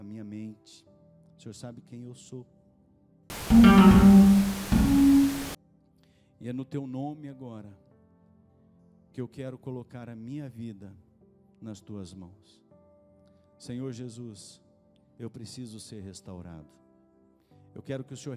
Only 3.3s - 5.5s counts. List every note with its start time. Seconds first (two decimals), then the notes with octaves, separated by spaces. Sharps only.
3.50 A#3
3.64 G3
3.78 F#3
3.91 G3
4.72 C#4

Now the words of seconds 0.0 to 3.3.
minha mente. O Senhor sabe quem eu sou.